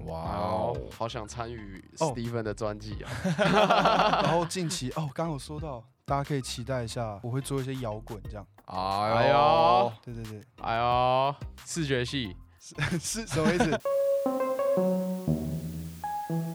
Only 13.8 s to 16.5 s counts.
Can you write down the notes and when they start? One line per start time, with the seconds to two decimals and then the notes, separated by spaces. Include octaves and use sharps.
13.85 C#5
14.26 C4
14.40 C5
14.59 C#5
14.77 F#3
15.28 D#2
15.49 E2
16.04 G#5
16.30 E3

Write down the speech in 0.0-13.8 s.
哇哦，好想参与史蒂芬的专辑啊！然后近期哦，刚刚有说到，大家可以期待一下，我会做一些摇滚这样。哎呦，对对对，哎呦，视觉系 是是什么意思？